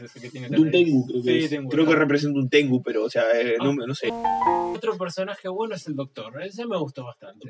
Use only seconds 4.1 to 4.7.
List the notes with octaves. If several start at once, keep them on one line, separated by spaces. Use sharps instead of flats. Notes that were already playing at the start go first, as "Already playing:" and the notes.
Already playing: A#3
G5 A5
B5
F3 G#5 A#5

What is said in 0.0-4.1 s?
Ese que tiene De un. Tengu, creo que Sí, es. Tengu, Creo que claro. representa un Tengu, pero, o sea, eh, no, Ah, no sé.